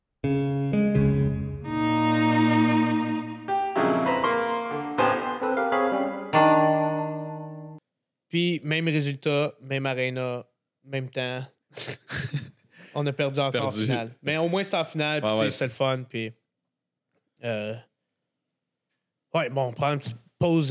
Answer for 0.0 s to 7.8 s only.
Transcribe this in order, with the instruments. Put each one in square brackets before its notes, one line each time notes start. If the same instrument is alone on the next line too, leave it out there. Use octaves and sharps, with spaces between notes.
[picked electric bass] C#3
G#3
F1 C#2 C#3 G#3
[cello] A#2 D#4
[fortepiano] G4
F2 A#2 C#3 F#3 G#3 E4
B4 C5 A#5 B5
A#3 A#4 C6
D3
A1 A2 B3 G4 C5 G#5
[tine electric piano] C4 A4 B4
G4 A#4 F5
C4 G#4 C#5 F5 B5
G3 C#4
[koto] D#3 D4